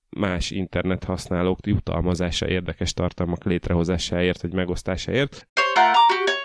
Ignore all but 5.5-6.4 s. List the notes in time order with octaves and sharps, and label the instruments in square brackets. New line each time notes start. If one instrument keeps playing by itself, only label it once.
[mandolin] C5 C#5
A3 F4 A#4 F#5
A#5 D6
F#4 G4
C#5